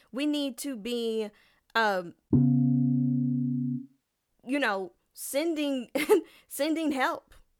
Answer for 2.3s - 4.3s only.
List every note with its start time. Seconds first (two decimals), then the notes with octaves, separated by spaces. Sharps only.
2.33 C#3 B3 C#4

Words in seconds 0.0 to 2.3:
We need to be, um,